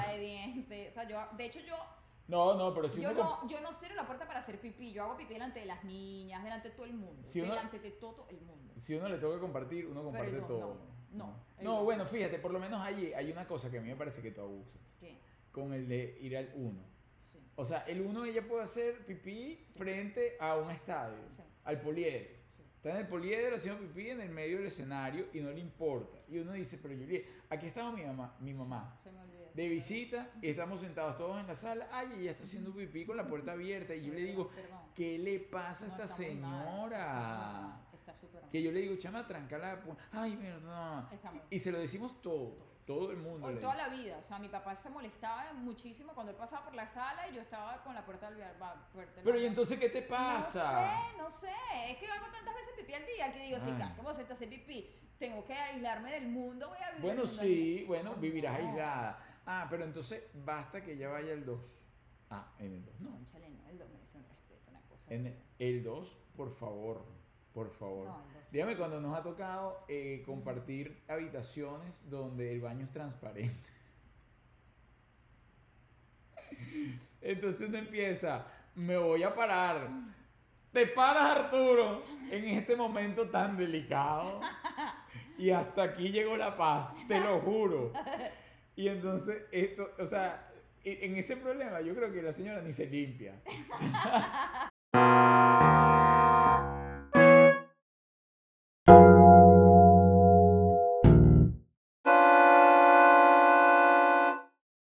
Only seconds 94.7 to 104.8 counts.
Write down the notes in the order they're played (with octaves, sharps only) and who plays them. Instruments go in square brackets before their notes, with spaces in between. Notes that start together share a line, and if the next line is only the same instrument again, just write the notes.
[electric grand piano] B2 [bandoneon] B3 F4 A#4
[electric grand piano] D#2
C#2
[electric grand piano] E3 B3 [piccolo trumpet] C#5
[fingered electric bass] F#2 F3 [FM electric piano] G#4 B4 F5
[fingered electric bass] A#1 D#2
[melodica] C#4 D4 F4 B4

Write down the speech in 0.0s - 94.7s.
de dientes. O sea, yo, de hecho, yo, No, no, pero si yo, uno... no, yo no cierro la puerta para hacer pipí. Yo hago pipí delante de las niñas, delante de todo el mundo. Si uno- delante de todo el mundo. Si uno le toca compartir, uno comparte no, todo. no, No, uno. bueno, fíjate, por lo menos hay, hay una cosa que a mí me parece que tú abusas. ¿Qué? Con el de ir al uno. Sí. O sea, el uno ella puede hacer pipí frente a un estadio, Sí. al poliedro. Está en el poliedro haciendo pipí en el medio del escenario y no le importa. Y uno dice, pero Juliet, aquí está mi mamá, mi mamá Se me de visita y estamos sentados todos en la sala. Ay, ella está haciendo pipí con la puerta abierta. Y yo le digo, Perdón. ¿qué le pasa a No, esta señora? Está súper. Que yo le digo, chama, tranca la pu- Ay, verdad. Y se lo decimos todo. Todo el mundo. Hoy toda dice. la vida, o sea, mi papá se molestaba muchísimo cuando él pasaba por la sala y yo estaba con la puerta del del Pero ¿y entonces qué te pasa? No sé, no sé, es que hago tantas veces pipí al día que digo, si Ay. cada que voy a hacer pipí, tengo que aislarme del mundo, voy a vivir Bueno, sí, bueno, vivirás no. aislada. Ah, pero entonces basta que ella vaya el 2. Ah, en el 2, no. Cónchale, no, el dos merece un respeto, una cosa. En el 2, por favor, por favor. No. Dígame cuando nos ha tocado eh, compartir habitaciones donde el baño es transparente. Entonces uno empieza, me voy a parar. Te paras, Arturo, en este momento tan delicado. Y hasta aquí llegó la paz, te lo juro. Y entonces, esto, o sea, e- en ese problema yo creo que la señora ni se limpia.